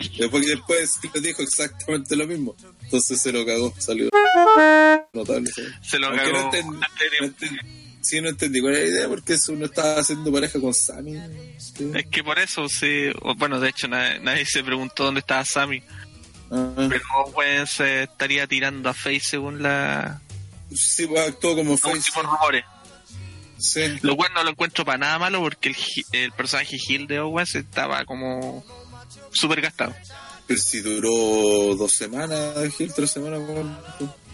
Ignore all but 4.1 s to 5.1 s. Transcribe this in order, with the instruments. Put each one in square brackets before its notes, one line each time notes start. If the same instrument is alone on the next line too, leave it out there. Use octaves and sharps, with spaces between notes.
[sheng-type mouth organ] G#4
F#5
F4
A4
D#4